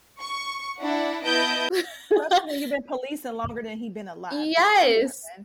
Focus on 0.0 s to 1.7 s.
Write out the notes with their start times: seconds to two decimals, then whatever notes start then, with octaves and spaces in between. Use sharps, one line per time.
0.22 C#6
0.79 D4 E4 F#5
1.24 B3 E4 D#5 A5 G6 D7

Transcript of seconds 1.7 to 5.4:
Especially you've been policing longer than he been alive. Yes.